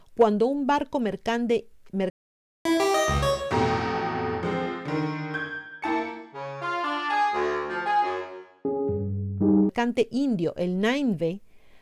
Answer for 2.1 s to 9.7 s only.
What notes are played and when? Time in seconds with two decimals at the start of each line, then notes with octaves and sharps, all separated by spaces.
2.65 E4
2.80 G4
2.94 D#5
3.08 C#2
3.22 C#5
3.51 A1 F2 B2 A3 G4 A#5
4.43 F3 G#3 C4
4.85 D3 D#3
5.34 G6 G#6
5.82 A#3 E4 A5 C#7
6.34 C#3
6.61 F4
6.83 D4
7.10 G#4
7.33 D2
7.69 F3
7.86 G#4
8.03 F#2
8.65 C#4 G#4
8.89 G2
9.41 G3 D#4 G4 G#4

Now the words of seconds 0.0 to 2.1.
cuando un barco mercante,